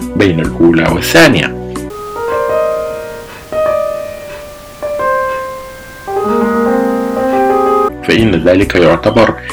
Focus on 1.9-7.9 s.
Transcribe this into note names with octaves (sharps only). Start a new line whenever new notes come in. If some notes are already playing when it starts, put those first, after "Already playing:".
Already playing: G#4
A#4
C5
D5
D#5
D#5
D5
D5
C5
G4
G#4
G#3
A#3
G#3
A#3
C4
C4
G4
G#4
G#4